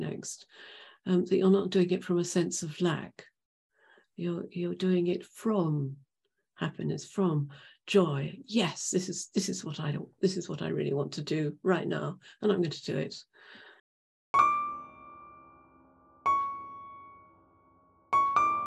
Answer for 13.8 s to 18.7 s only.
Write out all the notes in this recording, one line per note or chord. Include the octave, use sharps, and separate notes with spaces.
C#6
D6
C#6
C#6
D6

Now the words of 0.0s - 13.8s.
next, um, that you're not doing it from a sense of lack. You're you're doing it from happiness, from joy. Yes, this is this is what I don't, this is what I really want to do right now, and I'm going to do it.